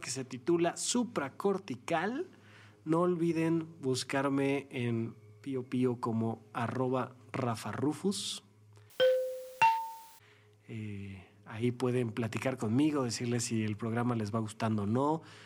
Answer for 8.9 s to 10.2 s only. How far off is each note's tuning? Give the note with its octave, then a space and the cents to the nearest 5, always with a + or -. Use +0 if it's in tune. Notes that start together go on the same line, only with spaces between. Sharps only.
C5 -30
A5 +45